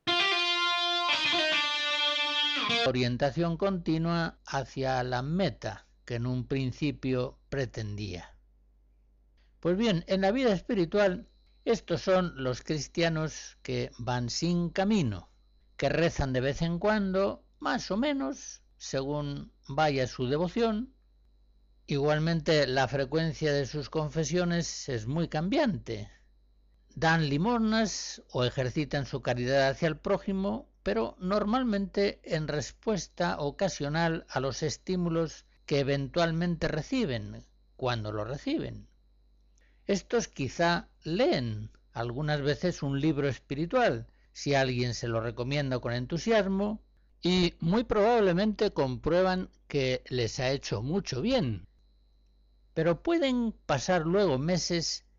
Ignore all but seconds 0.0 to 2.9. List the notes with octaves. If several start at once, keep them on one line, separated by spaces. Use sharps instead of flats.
F4
G4
F4
D4
D#4
D4
F4
D#4
D4
G#3
A#3